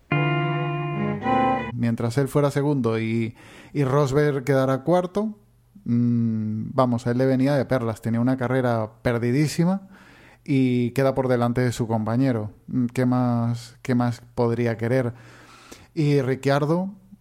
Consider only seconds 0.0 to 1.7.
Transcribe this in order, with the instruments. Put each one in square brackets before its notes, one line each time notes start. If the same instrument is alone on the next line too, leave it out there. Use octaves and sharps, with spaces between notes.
[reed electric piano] D3 [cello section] E3 [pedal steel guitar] F4
[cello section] G2 G#3
[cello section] D2 A#2 B4 [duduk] C4